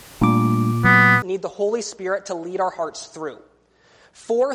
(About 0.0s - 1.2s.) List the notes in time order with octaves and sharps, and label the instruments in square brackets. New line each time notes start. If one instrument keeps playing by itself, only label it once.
[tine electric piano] A#2 D6 [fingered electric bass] G3 A3 D4
[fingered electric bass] F#3 [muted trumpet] B3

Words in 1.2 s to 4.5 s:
need the Holy Spirit to lead our hearts through. Four